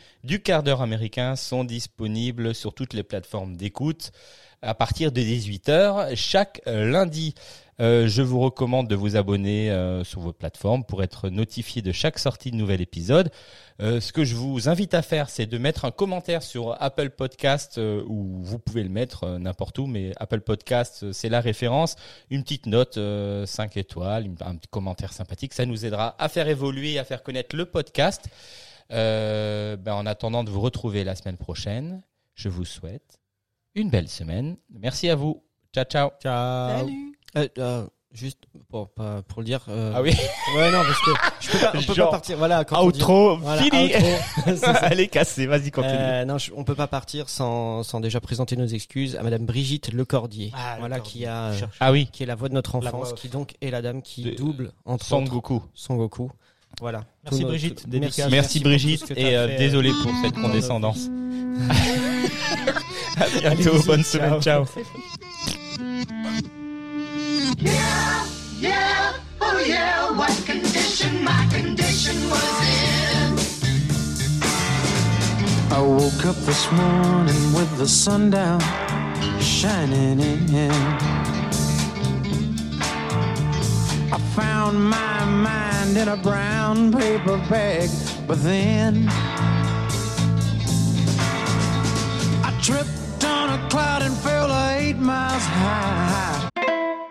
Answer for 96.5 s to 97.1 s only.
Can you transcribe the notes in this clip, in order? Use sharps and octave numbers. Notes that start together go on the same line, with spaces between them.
F4
C5
E4